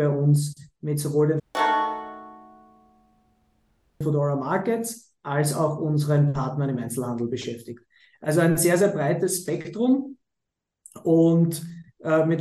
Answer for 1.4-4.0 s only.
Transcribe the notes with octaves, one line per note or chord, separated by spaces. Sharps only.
D#3 A3 F#4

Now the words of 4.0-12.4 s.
Fedora Markets als auch unseren Partnern im Einzelhandel beschäftigt. Also ein sehr, sehr breites Spektrum und äh, mit,